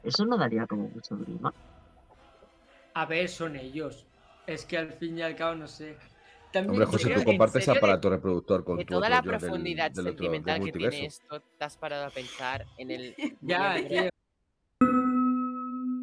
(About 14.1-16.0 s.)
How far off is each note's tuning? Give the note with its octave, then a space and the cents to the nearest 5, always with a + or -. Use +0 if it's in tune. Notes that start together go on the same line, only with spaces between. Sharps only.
B3 +35 E6 -45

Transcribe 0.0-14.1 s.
Eso no daría como mucho grima. A ver, son ellos. Es que al fin y al cabo no sé. También Hombre, ¿En José, tú ¿En compartes aparato reproductor con De tu toda otro la del- profundidad del otro- sentimental del que tiene esto, te has parado a pensar en el Ya, tío.